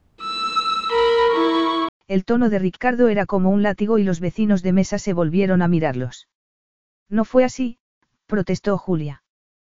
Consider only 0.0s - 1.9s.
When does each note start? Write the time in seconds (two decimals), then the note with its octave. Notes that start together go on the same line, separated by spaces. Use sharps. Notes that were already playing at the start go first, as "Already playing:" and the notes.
0.21 E6
0.91 A#4 B5
1.31 E4 C#6